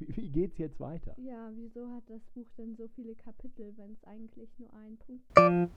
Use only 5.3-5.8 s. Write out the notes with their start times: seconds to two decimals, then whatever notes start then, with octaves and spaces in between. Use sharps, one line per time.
5.37 F3 D5